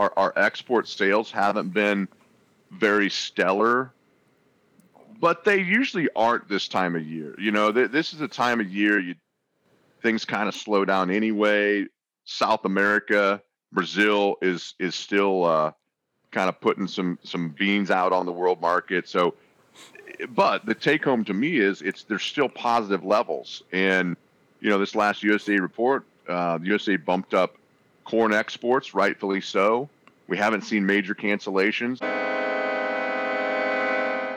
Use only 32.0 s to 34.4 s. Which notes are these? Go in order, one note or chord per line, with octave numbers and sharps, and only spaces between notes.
C#3 G#3 A3 B3 C4 D#4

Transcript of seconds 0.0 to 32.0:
Our, our export sales haven't been very stellar but they usually aren't this time of year. You know, th- this is a time of year you things kind of slow down anyway. South America, Brazil is is still uh, kind of putting some some beans out on the world market. So, but the take home to me is it's there's still positive levels. And you know, this last USDA report, uh, the USDA bumped up corn exports, rightfully so. We haven't seen major cancellations.